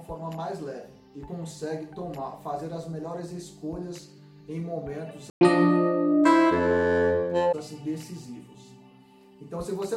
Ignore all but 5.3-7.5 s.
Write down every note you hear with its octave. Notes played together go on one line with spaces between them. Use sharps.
F3 D4 D#5
E4 C5
F2
F3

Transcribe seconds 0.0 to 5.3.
forma mais leve e consegue tomar, fazer as melhores escolhas em momentos